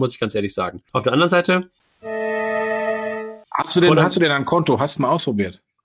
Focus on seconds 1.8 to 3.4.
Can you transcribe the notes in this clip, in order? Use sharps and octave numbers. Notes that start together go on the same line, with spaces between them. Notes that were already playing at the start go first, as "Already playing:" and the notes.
A3 A4 D#5 E5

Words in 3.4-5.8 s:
Hast du denn, hast du denn ein Konto? Hast du mal ausprobiert?